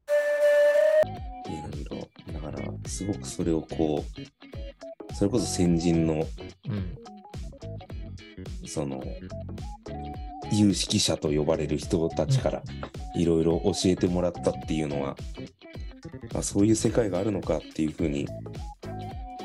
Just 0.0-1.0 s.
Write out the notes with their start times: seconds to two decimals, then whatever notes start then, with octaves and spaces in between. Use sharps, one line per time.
0.09 D5
0.41 D5
0.75 D#5